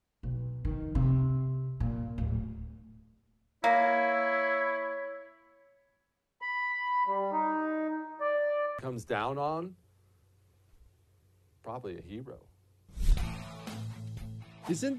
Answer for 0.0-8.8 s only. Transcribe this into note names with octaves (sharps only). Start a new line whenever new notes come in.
B1
D#3
C3
A#2
D1
A#3 E4 C#5
B5
G3
D#4
D5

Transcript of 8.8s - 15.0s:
comes down on, probably a hero. Isn't